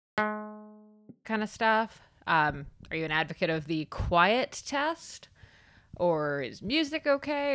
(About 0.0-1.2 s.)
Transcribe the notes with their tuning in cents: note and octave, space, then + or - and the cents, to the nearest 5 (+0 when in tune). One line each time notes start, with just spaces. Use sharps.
G#3 +35